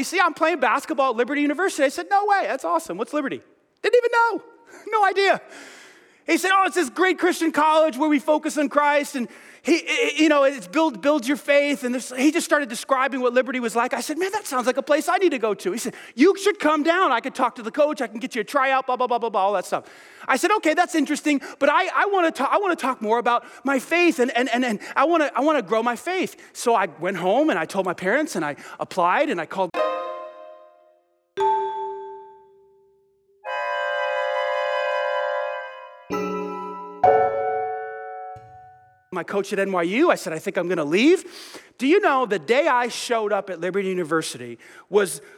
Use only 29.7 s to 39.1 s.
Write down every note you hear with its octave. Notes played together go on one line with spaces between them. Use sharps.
F4 C5 D#5
G4 A5
C5 D5 D#5 F5 G#5 B5
F#3 D4 G#4 B5 E6
A4 C#5 F#5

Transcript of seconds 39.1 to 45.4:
my coach at NYU. I said, I think I'm going to leave. Do you know the day I showed up at Liberty University was